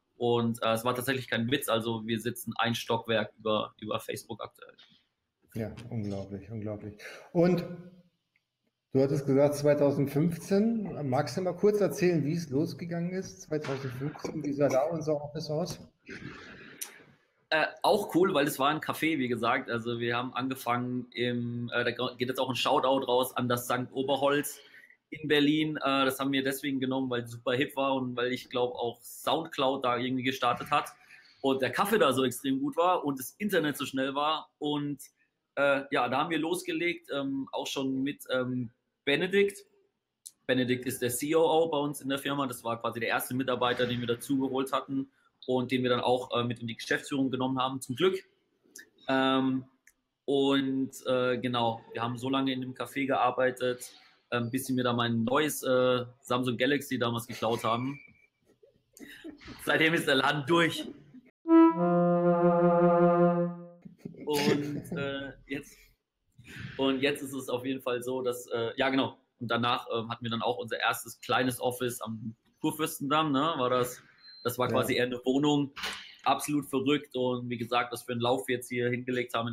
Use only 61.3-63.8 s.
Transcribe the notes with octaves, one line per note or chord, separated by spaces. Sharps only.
E4
F3